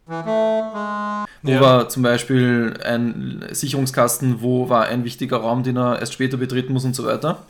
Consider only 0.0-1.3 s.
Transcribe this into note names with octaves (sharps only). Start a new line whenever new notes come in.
E3
A3
G#3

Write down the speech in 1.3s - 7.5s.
Wo Ja. war zum Beispiel ein Sicherungskasten, wo war ein wichtiger Raum, den er erst später betreten muss und so weiter.